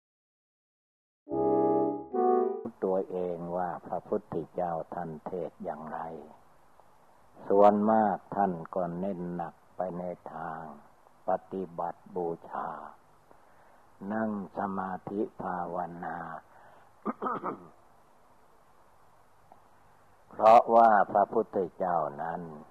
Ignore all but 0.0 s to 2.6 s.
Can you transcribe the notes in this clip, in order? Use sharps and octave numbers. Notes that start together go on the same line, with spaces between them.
C2 D4 E4 G#4
A3 B3 F#4 G4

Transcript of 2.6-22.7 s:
ตัวเองว่าพระพุทธเจ้าท่านเทศอย่างไรส่วนมากท่านก็เน้นหนักไปในทางปฏิบัติบูชานั่งสมาธิภาวนาเพราะว่าพระพุทธเจ้านั้น